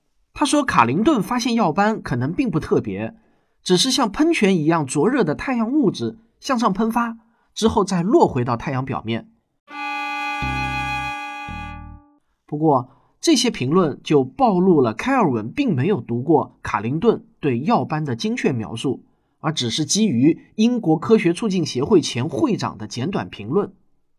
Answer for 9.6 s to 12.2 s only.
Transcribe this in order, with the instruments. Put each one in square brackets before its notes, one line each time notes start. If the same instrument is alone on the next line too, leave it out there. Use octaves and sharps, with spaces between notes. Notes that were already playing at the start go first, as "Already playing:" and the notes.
[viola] D4 G#5
[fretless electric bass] C2
D#1